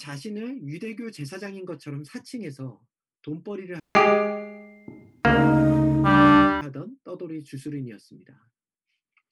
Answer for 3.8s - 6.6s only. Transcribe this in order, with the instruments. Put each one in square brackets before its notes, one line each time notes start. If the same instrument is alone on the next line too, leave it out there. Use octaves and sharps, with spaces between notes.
[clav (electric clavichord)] G#3 G4 [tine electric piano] C7
[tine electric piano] D2 C#3 [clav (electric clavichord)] A#3 [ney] D#4
[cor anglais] G3 [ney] D4